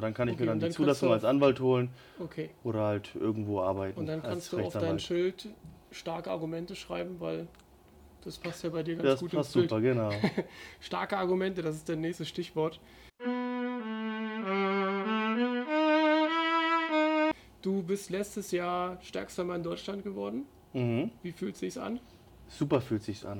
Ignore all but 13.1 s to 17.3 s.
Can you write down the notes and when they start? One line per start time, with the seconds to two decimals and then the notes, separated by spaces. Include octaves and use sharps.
13.21 B3
13.82 A3
14.45 G3
15.06 A3
15.37 B3
15.68 D#4
16.29 E4
16.91 D#4